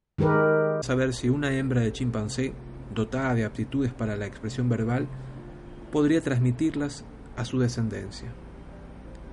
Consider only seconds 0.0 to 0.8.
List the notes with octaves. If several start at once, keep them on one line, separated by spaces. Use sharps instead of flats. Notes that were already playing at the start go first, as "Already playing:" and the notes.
D#3 G#3 G4 A#4 B4